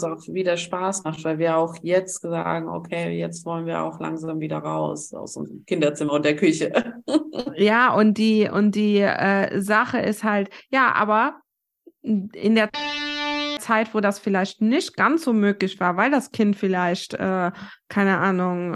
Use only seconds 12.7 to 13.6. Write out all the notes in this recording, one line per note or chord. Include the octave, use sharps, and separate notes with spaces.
D4